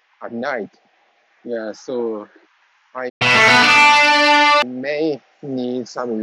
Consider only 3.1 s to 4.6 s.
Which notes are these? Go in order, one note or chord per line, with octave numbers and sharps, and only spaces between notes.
B2
A3
B3
D4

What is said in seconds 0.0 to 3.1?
at night. Yeah, so I